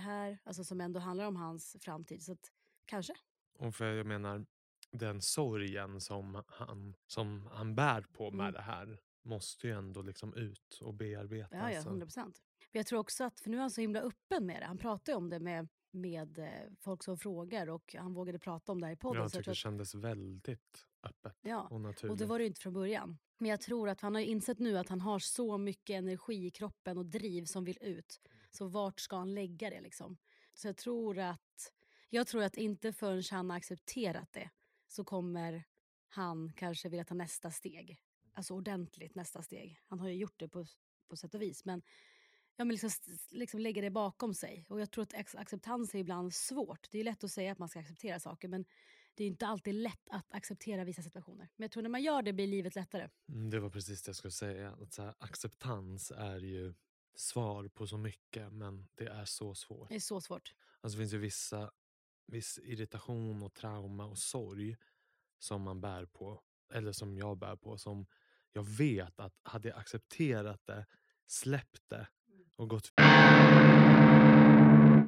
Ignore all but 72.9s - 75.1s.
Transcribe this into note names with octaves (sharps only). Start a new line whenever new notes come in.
D2 D#3